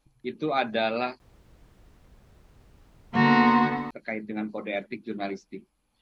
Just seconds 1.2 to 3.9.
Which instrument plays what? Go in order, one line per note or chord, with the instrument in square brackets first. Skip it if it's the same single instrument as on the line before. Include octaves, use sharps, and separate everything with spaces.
[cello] D3 B3 [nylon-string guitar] A#3 [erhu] F#4 [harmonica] A#5 C6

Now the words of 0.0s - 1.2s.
itu adalah